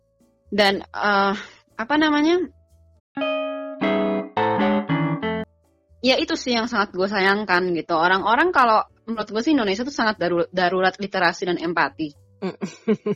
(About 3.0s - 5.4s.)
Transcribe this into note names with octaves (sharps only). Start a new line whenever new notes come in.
C#4 D#5
G3 B3 C#4 D#4 G#4 E5
A2 A4 C5 F#5 A#5
G#3 D4 G4 C#5 F#5
D#3 E3 C#4 D4
F2 A3